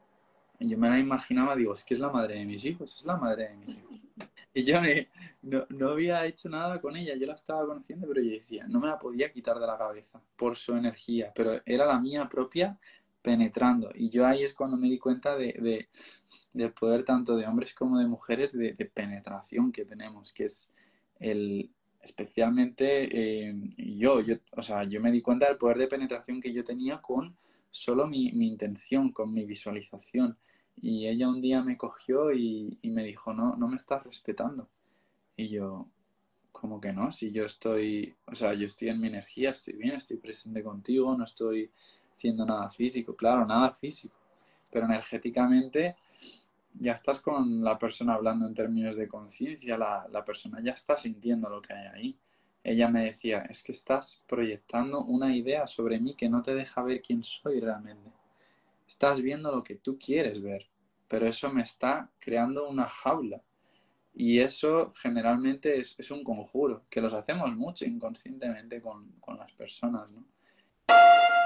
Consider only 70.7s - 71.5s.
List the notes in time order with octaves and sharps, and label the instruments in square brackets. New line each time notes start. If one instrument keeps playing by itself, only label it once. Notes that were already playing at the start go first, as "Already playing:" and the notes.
[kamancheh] F5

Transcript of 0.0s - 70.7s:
yo me la imaginaba, digo, es que es la madre de mis hijos, es la madre de mis hijos. Y yo no, no, había hecho nada con ella, yo la estaba conociendo, pero yo decía, no me la podía quitar de la cabeza por su energía, pero era la mía propia penetrando. Y yo ahí es cuando me di cuenta de, de del poder tanto de hombres como de mujeres de, penetración que tenemos, que es el especialmente eh, yo, yo, o sea, yo me di cuenta del poder de penetración que yo tenía con solo mi, mi intención, con mi visualización. Y ella un día me cogió y, me dijo, no, no me estás respetando. Y yo, como que no, si yo estoy, o sea, yo estoy en mi energía, estoy bien, estoy presente contigo, no estoy haciendo nada físico, claro, nada físico, pero energéticamente ya estás con la persona hablando en términos de conciencia, la, la persona ya está sintiendo lo que hay ahí. Ella me decía, es que estás proyectando una idea sobre mí que no te deja ver quién soy realmente estás viendo lo que tú quieres ver, pero eso me está creando una jaula. Y eso generalmente es, un conjuro, que los hacemos mucho inconscientemente con, las personas, ¿no?